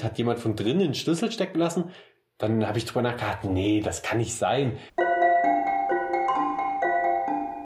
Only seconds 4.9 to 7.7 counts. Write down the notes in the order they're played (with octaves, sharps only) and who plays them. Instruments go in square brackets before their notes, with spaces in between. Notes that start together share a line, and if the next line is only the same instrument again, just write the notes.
[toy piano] F4 C5 F5
F5
D4 G5
G5
F4 C5
G5
C6
D4 A5
G5
F4 C5 F5
G5
D4 A5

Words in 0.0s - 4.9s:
Hat jemand von drinnen den Schlüssel stecken lassen? Dann habe ich drüber nachgedacht, nee, das kann nicht sein.